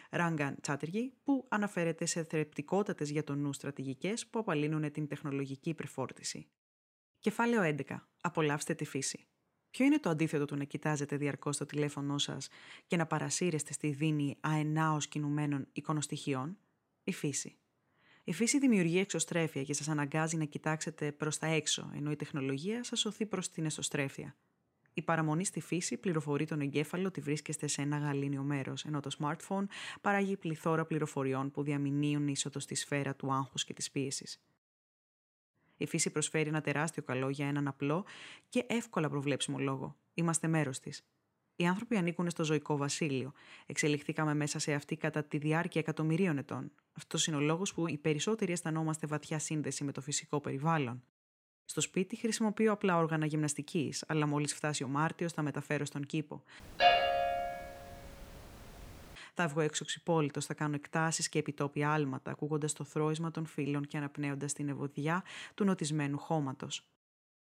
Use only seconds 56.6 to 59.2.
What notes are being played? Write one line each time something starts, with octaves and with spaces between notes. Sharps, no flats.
C#5 D#5 F5